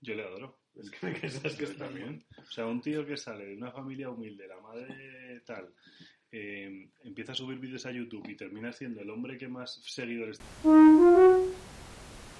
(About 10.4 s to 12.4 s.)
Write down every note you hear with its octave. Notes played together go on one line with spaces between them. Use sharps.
D#4
F4
F#4